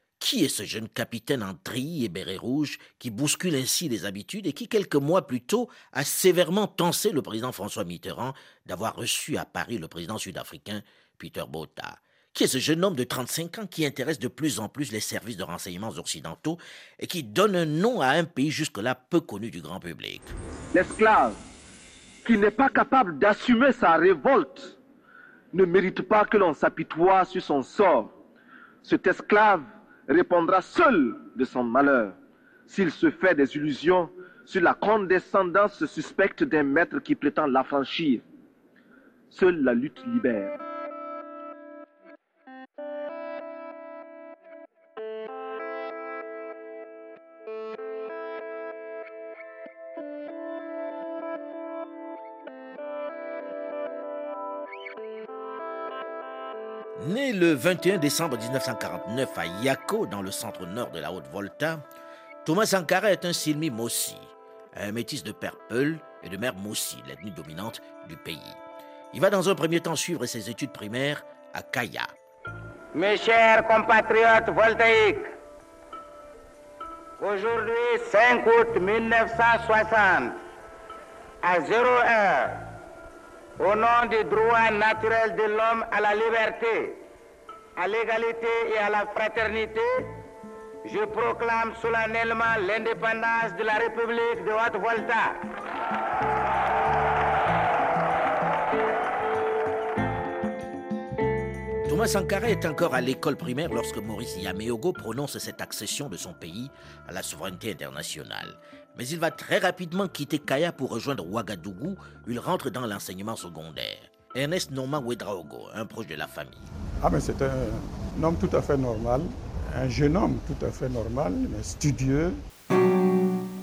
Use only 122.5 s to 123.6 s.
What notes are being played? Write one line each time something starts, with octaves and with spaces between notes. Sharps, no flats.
B2 F#3 G3 D4 F#4 G4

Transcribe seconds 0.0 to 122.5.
Qui est ce jeune capitaine en treillis et béret rouge qui bouscule ainsi les habitudes et qui, quelques mois plus tôt, a sévèrement tensé le président François Mitterrand d'avoir reçu à Paris le président sud-africain Peter Botha? Qui est ce jeune homme de 35 ans qui intéresse de plus en plus les services de renseignements occidentaux et qui donne un nom à un pays jusque-là peu connu du grand public? L'esclave qui n'est pas capable d'assumer sa révolte ne mérite pas que l'on s'apitoie sur son sort. Cet esclave répondra seul de son malheur s'il se fait des illusions sur la condescendance suspecte d'un maître qui prétend l'affranchir. Seule la lutte libère. Le 21 décembre 1949 à Yako, dans le centre-nord de la Haute-Volta, Thomas Sankara est un Silmi Mossi, un métis de père Peul et de mère Mossi, l'ethnie dominante du pays. Il va dans un premier temps suivre ses études primaires à Kaya. Mes chers compatriotes voltaïques, aujourd'hui 5 août 1960, à 0 heure, au nom du droit naturel de l'homme à la liberté, à l'égalité et à la fraternité, je proclame solennellement l'indépendance de la République de Haute-Volta. Thomas Sankara est encore à l'école primaire lorsque Maurice Yameogo prononce cette accession de son pays à la souveraineté internationale. Mais il va très rapidement quitter Kaya pour rejoindre Ouagadougou, où il rentre dans l'enseignement secondaire. Ernest Norman Ouedraogo, un proche de la famille. Ah mais c'est un homme tout à fait normal, un jeune homme tout à fait normal, mais studieux,